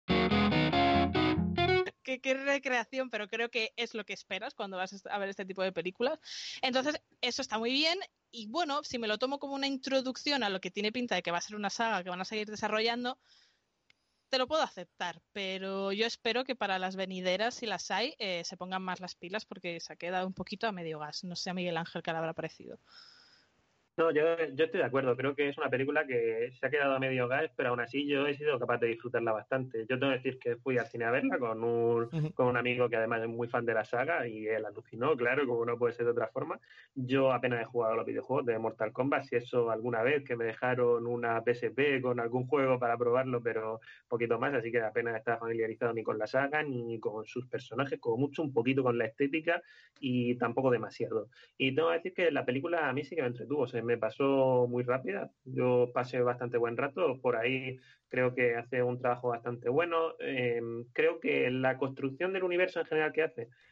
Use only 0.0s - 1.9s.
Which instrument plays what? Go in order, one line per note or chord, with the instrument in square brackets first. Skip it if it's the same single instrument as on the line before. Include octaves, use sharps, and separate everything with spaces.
[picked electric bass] D#2 D#3 [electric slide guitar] F#3 A#3
[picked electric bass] F1 [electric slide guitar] G#3 B3
[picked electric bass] D#2 D#3 [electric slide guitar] B3 D#4
[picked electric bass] F1 [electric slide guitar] C#4 F4
[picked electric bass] F2 F3 G#3
[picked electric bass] F1 [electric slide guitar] D#4 F#4
[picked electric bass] F2 F3 G#3
[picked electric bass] F1 [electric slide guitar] F4
[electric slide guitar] F#4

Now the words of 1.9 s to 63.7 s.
qué, qué recreación, pero creo que es lo que esperas cuando vas a ver este tipo de películas. Entonces, eso está muy bien. Y bueno, si me lo tomo como una introducción a lo que tiene pinta de que va a ser una saga que van a seguir desarrollando, te lo puedo aceptar. Pero yo espero que para las venideras, si las hay, eh, se pongan más las pilas porque se ha quedado un poquito a medio gas. No sé a Miguel Ángel qué le habrá parecido. No, yo, yo estoy de acuerdo. Creo que es una película que se ha quedado a medio gas, pero aún así yo he sido capaz de disfrutarla bastante. Yo tengo que decir que fui al cine a verla con un, con un amigo que además es muy fan de la saga y él alucinó, claro, como no puede ser de otra forma. Yo apenas he jugado a los videojuegos de Mortal Kombat, si eso alguna vez que me dejaron una PSP con algún juego para probarlo, pero poquito más, así que apenas estaba familiarizado ni con la saga ni con sus personajes, como mucho un poquito con la estética y tampoco demasiado. Y tengo que decir que la película a mí sí que me entretuvo, se me pasó muy rápida. Yo pasé bastante buen rato. Por ahí creo que hace un trabajo bastante bueno. Eh, creo que la construcción del universo en general que hace